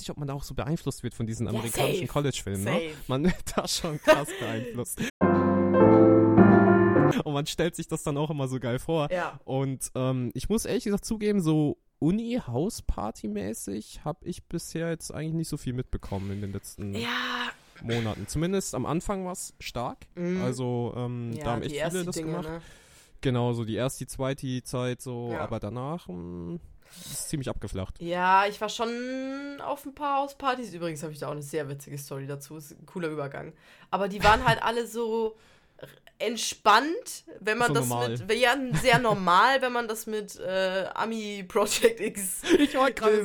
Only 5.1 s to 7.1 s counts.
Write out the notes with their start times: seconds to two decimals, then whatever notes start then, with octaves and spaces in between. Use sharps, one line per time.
5.21 G1 G2 F3 C4 F4 C5
5.74 C5
5.79 A1 A2 F3 C4 A4
6.37 A1 G2 G3 F4
6.52 F4
6.66 F4
6.96 D3 C4